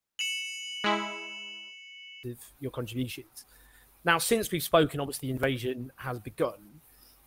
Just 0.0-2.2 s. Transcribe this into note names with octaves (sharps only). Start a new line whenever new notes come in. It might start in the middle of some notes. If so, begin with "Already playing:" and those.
C#7 E7 F#7
G#3 E4